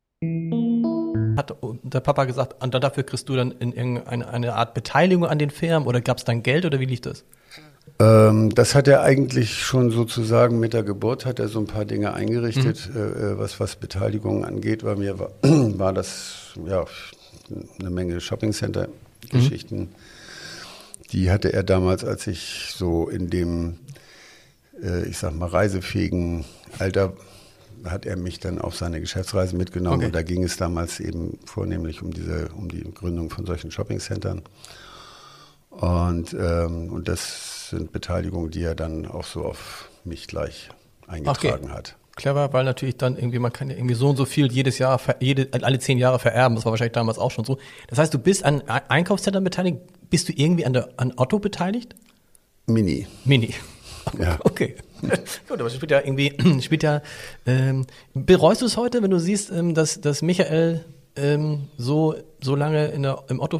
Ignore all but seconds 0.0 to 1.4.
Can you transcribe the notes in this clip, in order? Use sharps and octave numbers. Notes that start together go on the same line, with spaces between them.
E3
A#3
E4
A2